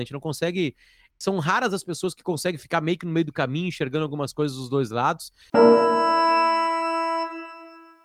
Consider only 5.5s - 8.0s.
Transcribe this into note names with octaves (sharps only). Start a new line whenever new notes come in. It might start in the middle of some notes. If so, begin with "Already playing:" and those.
A#3 D4 E4 A#4 E6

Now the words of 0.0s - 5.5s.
A gente não consegue. São raras as pessoas que conseguem ficar meio que no meio do caminho, enxergando algumas coisas dos dois lados.